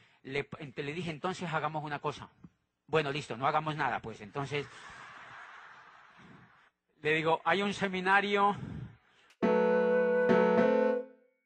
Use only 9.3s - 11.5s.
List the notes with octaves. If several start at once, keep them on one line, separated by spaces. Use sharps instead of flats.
F#3 A3 B4
F#3 A3
A3 C4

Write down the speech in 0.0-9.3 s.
le, le dije entonces hagamos una cosa. Bueno, listo, no hagamos nada, pues entonces le digo, hay un seminario